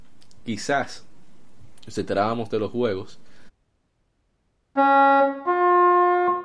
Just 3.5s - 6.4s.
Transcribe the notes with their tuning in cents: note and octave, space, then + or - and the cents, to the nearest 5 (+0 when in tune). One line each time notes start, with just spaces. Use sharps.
C#4 -10
F4 +30